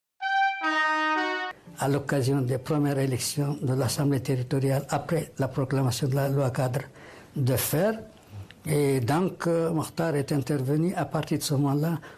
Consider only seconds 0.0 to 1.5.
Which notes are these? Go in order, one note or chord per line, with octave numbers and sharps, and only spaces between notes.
G5
D#4
F#4